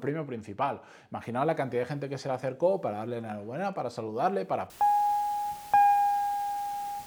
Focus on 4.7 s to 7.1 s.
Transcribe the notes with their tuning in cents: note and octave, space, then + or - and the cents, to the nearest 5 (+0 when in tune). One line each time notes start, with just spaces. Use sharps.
G#5 -10
G#5 -35